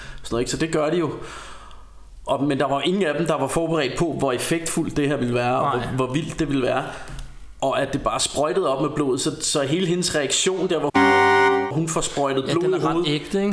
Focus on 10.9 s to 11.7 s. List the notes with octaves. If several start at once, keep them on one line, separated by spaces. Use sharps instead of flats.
G2 C#4 G4 F#5 A#5 C6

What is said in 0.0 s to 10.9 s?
sådan noget ikke? så det gør de jo. Og, men der var ingen af dem, der var forberedt på, hvor effektfuldt det her ville være, og Nej. hvor, hvor vildt det ville være. Og at det bare sprøjtede op med blod så, så hele hendes reaktion der Hvor